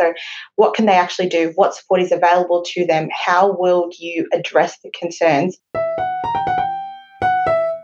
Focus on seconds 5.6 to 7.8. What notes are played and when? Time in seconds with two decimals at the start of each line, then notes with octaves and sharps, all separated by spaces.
5.75 E5
5.98 F#5
6.24 A#5
6.35 G5
6.47 F#5
6.58 G5
7.22 F#5
7.47 E5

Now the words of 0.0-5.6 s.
So, what can they actually do? What support is available to them? How will you address the concerns?